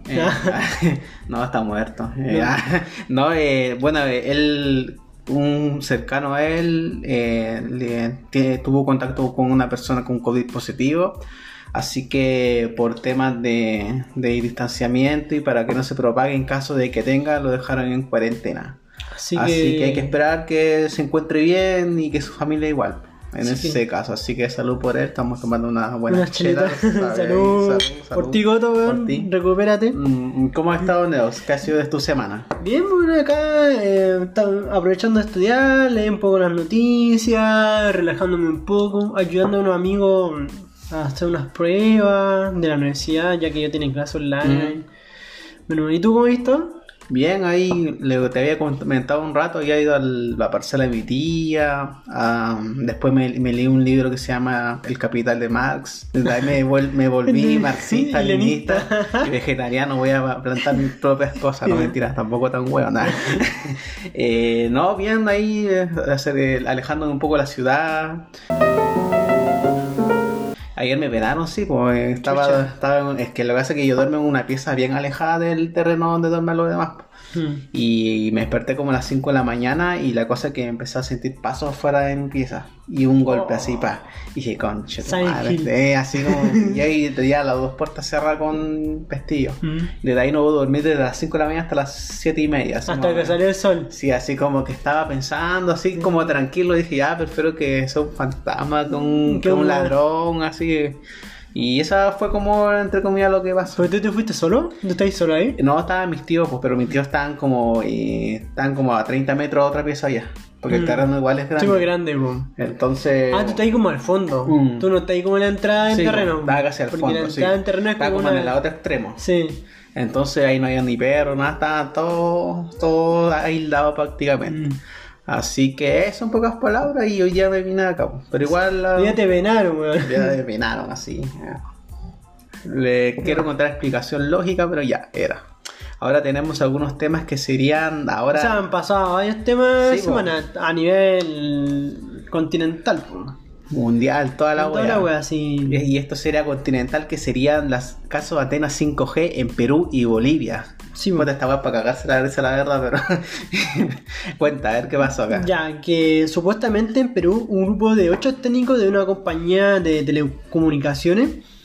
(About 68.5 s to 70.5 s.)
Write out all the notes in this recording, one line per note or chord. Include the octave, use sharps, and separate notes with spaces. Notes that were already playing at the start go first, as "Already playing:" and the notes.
Already playing: E2 E5
C3 D#5
A4
F#3
E5
C3 E5
F5
C#3 F5
A3
A#4